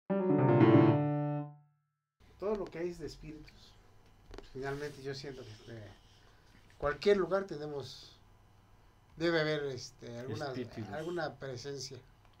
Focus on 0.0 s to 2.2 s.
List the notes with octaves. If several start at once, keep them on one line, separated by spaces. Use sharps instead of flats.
G3
F#3
D3
C3
A#2
A2
D3